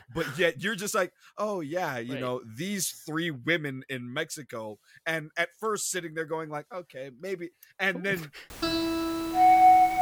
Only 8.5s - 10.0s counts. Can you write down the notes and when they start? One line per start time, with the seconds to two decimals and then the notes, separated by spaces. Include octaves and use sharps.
8.62 E4
9.34 F#5